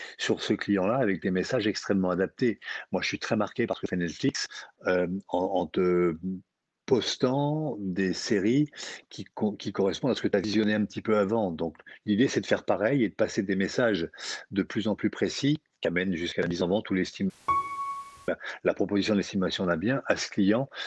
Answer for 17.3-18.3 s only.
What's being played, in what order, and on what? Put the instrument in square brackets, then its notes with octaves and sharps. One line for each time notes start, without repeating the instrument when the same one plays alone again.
[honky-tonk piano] C#6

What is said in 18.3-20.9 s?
la proposition d'estimation d'un bien à ce client